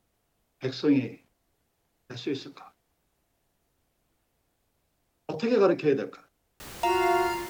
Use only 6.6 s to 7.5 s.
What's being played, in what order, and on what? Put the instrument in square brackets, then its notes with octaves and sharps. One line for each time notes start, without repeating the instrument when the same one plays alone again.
[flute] F4 [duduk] F#4 [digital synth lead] F5 [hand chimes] A#5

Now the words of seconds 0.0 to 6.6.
백성이 될 수 있을까? 어떻게 가르쳐야 될까?